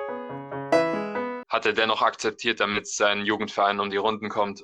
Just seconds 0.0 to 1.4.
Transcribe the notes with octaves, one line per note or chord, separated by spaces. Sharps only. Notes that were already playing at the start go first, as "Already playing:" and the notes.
Already playing: G#4 C#5
B3
C#3
C#3
E3 B4 E5
G#3
B3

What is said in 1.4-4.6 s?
Hat er dennoch akzeptiert, damit sein Jugendverein um die Runden kommt.